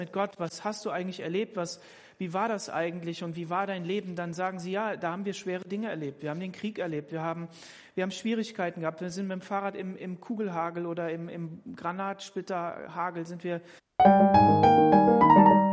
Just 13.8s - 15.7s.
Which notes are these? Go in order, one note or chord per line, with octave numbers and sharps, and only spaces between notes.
F#5
G3 G5
G3
G#2 G#5
D#3
A#3 G5
D#3
G3 G#5
A#3
D#3 B5
A#5
G3 A5
G3 A#5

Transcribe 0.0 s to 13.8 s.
mit Gott? Was hast du eigentlich erlebt? Was, wie war das eigentlich? Und wie war dein Leben? Dann sagen sie, ja, da haben wir schwere Dinge erlebt. Wir haben den Krieg erlebt. Wir haben, wir haben Schwierigkeiten gehabt. Wir sind mit dem Fahrrad im, im Kugelhagel oder im, im Granatsplitterhagel sind wir